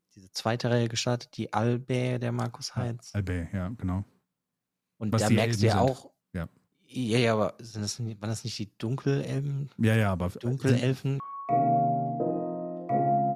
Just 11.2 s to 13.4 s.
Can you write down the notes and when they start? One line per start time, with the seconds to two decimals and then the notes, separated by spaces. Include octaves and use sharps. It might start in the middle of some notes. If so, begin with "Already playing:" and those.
Already playing: C#6
11.49 C3 D#3 A#3 C#4 F5
12.19 F3 C4 D#4 A#4 D#5
12.89 C#3 G#3 C4 F4 G#4 F5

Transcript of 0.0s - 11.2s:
diese zweite Reihe gestartet, die Albä, der Markus Heinz. Albä, ja, genau. Und was da merkst du ja auch, Ja. ja, ja, aber sind das, waren das nicht die Dunkelelben? Ja, ja, aber Dunkelelfen?